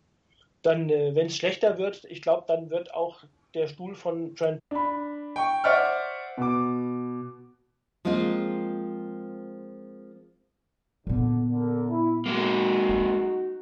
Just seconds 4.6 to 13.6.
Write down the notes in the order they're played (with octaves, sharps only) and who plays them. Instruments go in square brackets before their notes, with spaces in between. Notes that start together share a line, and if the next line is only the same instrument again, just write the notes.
[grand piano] D4 B5
G5 C#6
C5 D5 E5 F#5 C#6 F6
B2 D6
[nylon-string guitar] F3 G#3 A#3 C4 F4
[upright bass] A#2 B3 [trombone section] D3
[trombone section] D3 A#4
E4
[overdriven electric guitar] G#3 A#3 [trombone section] D#4 F#4
[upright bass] C#4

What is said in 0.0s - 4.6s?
dann, äh, wenn es schlechter wird, ich glaube, dann wird auch der Stuhl von Trent